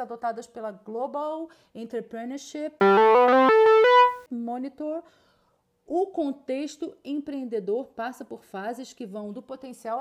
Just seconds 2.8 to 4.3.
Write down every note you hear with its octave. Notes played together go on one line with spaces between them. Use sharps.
G3
A3
B3
B3
C4
A4
A4
B4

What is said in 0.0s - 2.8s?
adotadas pela Global Entrepreneurship